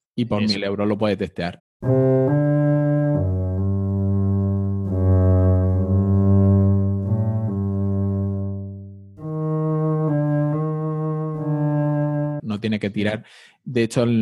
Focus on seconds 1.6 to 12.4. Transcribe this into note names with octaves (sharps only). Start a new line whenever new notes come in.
C3
D3
F#2
G2
F#2
G2
A2
G2
D#3
D3
D#3
D3